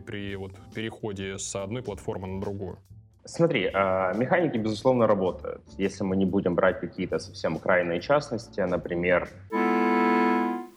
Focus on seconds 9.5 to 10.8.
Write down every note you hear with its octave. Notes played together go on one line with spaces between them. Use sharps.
G#3 B3 E4 F4 A4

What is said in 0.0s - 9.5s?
при вот переходе с одной платформы на другую? Смотри, э, механики, безусловно, работают. Если мы не будем брать какие-то совсем крайние частности, например,